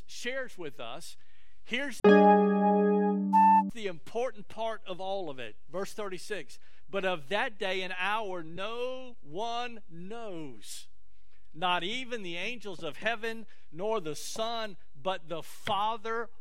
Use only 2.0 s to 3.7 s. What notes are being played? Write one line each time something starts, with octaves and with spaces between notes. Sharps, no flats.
G3 D4 G#4 D#5 G#5
A5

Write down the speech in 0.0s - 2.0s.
shares with us, Here's